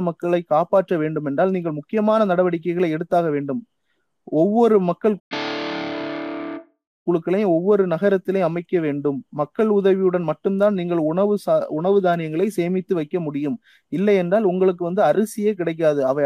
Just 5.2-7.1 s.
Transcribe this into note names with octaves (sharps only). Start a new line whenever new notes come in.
D4 E4 A4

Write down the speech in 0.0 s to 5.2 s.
மக்களை காப்பாற்ற வேண்டும் என்றால் நீங்கள் முக்கியமான நடவடிக்கைகளை எடுத்தாக வேண்டும். ஒவ்வொரு மக்கள்